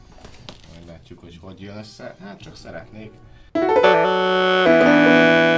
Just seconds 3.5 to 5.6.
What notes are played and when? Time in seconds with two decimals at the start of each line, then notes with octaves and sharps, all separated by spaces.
3.55 E4
3.62 F#4
3.69 A4
3.76 B4
3.83 F#3 A4 D5
3.94 E3
4.05 F#3
4.66 E3 B3 E4
4.81 B3
4.86 D4
5.06 B3